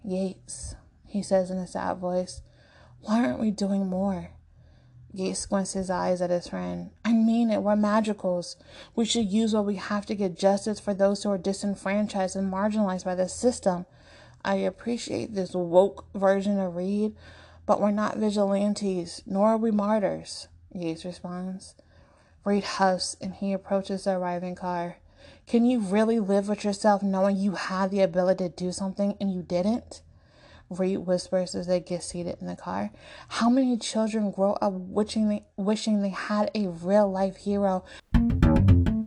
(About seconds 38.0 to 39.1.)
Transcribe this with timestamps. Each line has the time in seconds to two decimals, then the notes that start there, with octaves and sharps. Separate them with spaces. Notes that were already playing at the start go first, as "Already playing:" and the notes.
38.14 A#3
38.30 F2
38.42 D#2
38.56 G2
38.68 F2
38.86 A3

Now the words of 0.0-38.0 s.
Yates, he says in a sad voice. Why aren't we doing more? Yates squints his eyes at his friend. I mean it, we're magicals. We should use what we have to get justice for those who are disenfranchised and marginalized by the system. I appreciate this woke version of Reed, but we're not vigilantes, nor are we martyrs, Yates responds. Reed huffs and he approaches the arriving car. Can you really live with yourself knowing you had the ability to do something and you didn't? Reed whispers as they get seated in the car. How many children grow up wishing they, wishing they had a real life hero